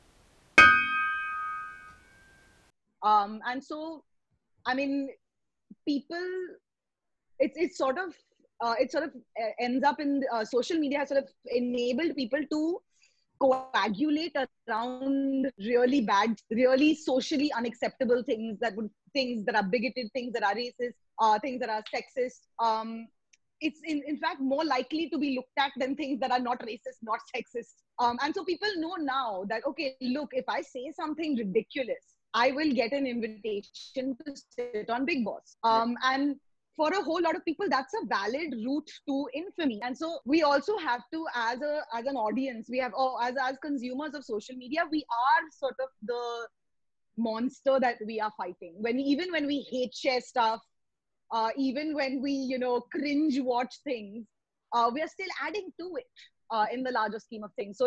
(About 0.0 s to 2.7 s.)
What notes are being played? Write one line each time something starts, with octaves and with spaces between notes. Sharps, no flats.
D#6 F#6 G6 C#7 D#7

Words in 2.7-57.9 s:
Um, and so, I mean, people, it's it's sort of uh, it sort of uh, ends up in uh, social media has sort of enabled people to coagulate around really bad, really socially unacceptable things that would things that are bigoted, things that are racist, uh, things that are sexist. Um, it's in, in fact more likely to be looked at than things that are not racist, not sexist. Um, and so people know now that okay, look, if I say something ridiculous, I will get an invitation to sit on Bigg Boss. Um, and for a whole lot of people that's a valid route to infamy and so we also have to as a as an audience we have or as as consumers of social media we are sort of the monster that we are fighting when even when we hate share stuff uh, even when we you know cringe watch things uh, we are still adding to it uh, in the larger scheme of things so